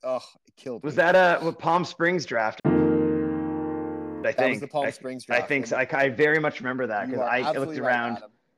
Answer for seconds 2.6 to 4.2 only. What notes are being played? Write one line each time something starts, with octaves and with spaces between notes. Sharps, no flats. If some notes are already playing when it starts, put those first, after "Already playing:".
F2 D#3 A#3 F4 A#4